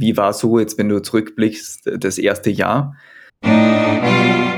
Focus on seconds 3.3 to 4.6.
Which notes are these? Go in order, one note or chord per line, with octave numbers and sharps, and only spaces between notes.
A2 D4 D#4
B2 F#3 G3 F4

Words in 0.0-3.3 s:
Wie war so jetzt, wenn du zurückblickst, das erste Jahr?